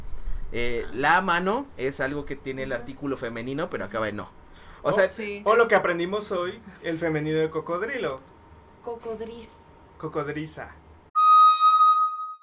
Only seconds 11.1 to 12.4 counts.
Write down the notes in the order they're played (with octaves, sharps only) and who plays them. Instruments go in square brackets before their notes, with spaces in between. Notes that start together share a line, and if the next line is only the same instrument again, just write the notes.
[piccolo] D#6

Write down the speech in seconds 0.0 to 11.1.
Eh, la mano es algo que tiene el artículo femenino, pero acaba en no. O Oh, sea, sí. O lo que aprendimos hoy, el femenino de cocodrilo. Cocodris. Cocodrisa.